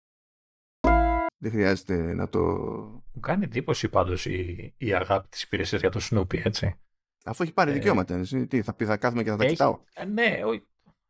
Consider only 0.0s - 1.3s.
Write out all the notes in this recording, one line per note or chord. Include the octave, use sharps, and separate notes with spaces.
A1 E4 F5